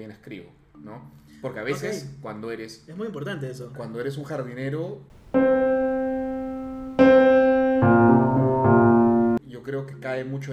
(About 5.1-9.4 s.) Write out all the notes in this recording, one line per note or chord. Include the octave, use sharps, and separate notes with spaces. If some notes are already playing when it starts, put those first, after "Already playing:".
C4
C4
A#2
C3
C3
A#2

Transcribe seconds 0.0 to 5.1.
bien escribo, ¿no? Porque a veces cuando eres Es muy importante eso. cuando eres un jardinero,